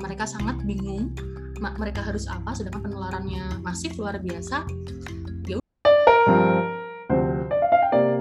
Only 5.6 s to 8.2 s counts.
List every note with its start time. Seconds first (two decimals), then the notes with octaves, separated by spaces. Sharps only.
5.85 D5
6.07 A#4
6.26 G2 F3 C4
7.10 D2 C3 F3 C4 C5
7.51 D5
7.62 F5
7.72 F5
7.82 G5
7.92 C3 A#3 D5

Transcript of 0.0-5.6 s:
mereka sangat bingung mereka harus apa sedangkan penularannya masif luar biasa ya